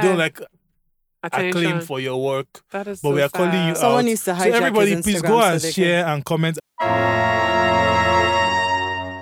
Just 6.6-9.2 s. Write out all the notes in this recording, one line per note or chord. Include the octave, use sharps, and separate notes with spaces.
F2 A2 A#3 F4 C#5 E5 A#5
F#2